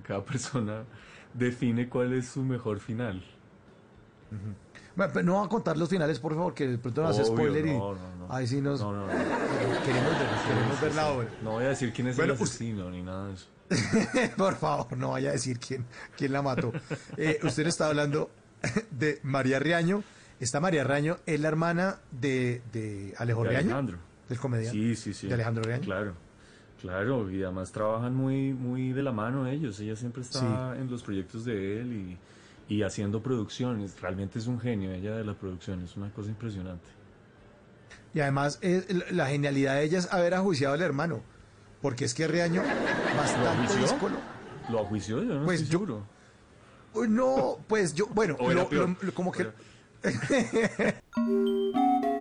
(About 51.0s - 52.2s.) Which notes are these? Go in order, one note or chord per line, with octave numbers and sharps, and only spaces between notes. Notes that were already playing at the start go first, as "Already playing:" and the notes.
A#3 B5 F6
G4
G7
B3 C#4 F#5 G5
G#4 F5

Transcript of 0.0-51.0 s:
cada persona define cuál es su mejor final. Bueno, no va a contar los finales, por favor, que de pronto nos hace spoiler y no, no, no. ahí sí nos No, no, no. queremos queremos ver la obra. No voy a decir quién es Bueno, el usted- asesino ni nada de eso. Por favor, no vaya a decir quién, quién la mató. Eh, usted está hablando de María Riaño. Esta María Riaño es la hermana de, de Alejo De Riaño, Alejandro. del comediante. Sí, sí, sí. De Alejandro Riaño. Claro, claro. Y además trabajan muy, muy de la mano ellos. Ella siempre está en los proyectos de él y, y haciendo producciones. Realmente es un genio ella de la producción. Es una cosa impresionante. Y además eh, la genialidad de ella es haber ajuiciado al hermano. Porque es que Riaño, ¿Lo bastante ajuició? díscolo. ¿Lo ajuició? Yo no Pues estoy yo- seguro. No, pues yo, bueno, lo- lo- lo- como que...